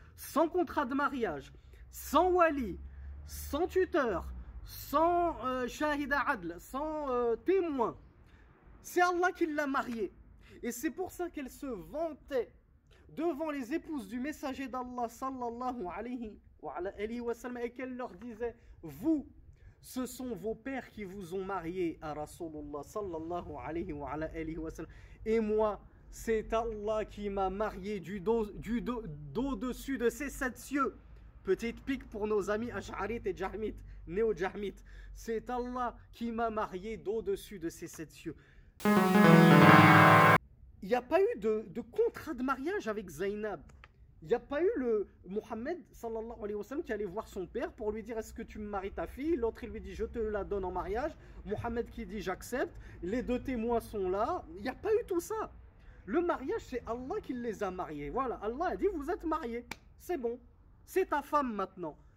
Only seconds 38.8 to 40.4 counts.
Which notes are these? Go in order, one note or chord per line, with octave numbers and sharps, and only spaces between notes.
G#3
F#3
G#3
E3
F#3
D3
G#2
A2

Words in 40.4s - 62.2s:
Il n'y a pas eu de, de, contrat de mariage avec Zainab. Il n'y a pas eu le Mohammed sallallahu alayhi wa qui allait voir son père pour lui dire est-ce que tu me maries ta fille? L'autre il lui dit je te la donne en mariage. Mohammed qui dit j'accepte. Les deux témoins sont là. Il n'y a pas eu tout ça. Le mariage c'est Allah qui les a mariés. Voilà, Allah a dit vous êtes mariés. C'est bon. C'est ta femme maintenant.